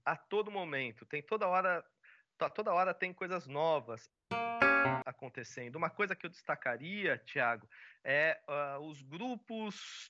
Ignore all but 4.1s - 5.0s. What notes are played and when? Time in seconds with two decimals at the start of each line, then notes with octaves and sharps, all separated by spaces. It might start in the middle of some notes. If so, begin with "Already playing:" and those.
4.31 A#3
4.62 C#4 G4
4.85 C3